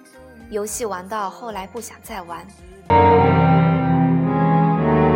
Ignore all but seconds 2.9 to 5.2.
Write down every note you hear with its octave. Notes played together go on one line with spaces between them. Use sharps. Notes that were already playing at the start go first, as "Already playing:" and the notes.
Already playing: F#2 D3 F#3 A#3 D#4
C3 E3 G3 C4
F2 C3 E3
E3 G#3 C#4
D#2 D#3 F#3 A3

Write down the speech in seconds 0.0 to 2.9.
游戏玩到后来不想再玩，